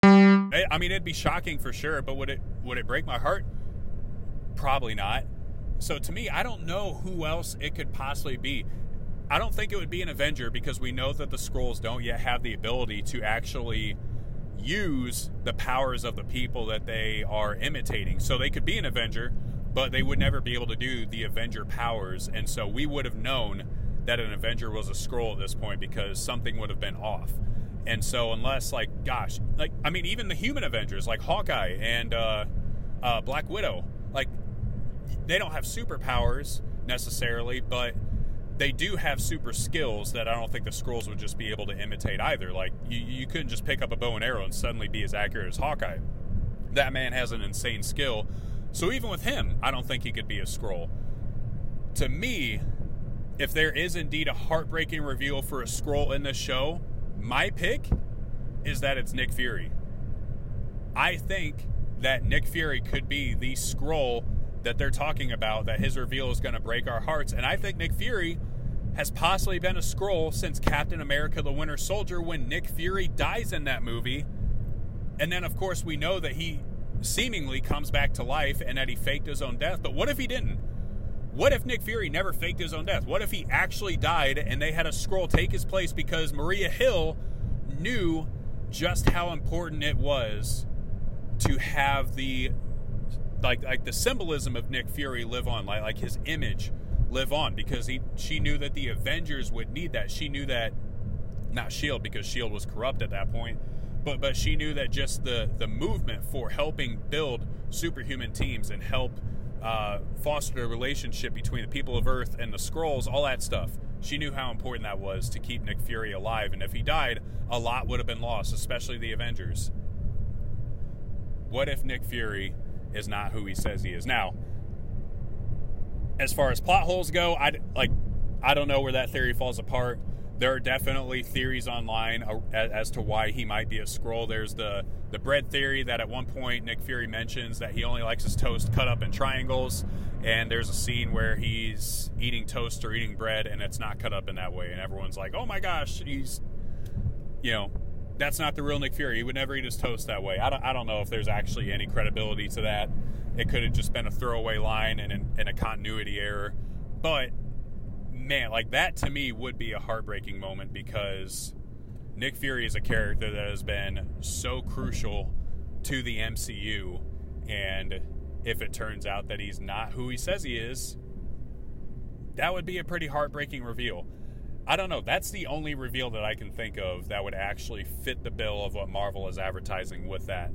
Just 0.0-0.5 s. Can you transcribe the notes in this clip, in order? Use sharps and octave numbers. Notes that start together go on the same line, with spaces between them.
G3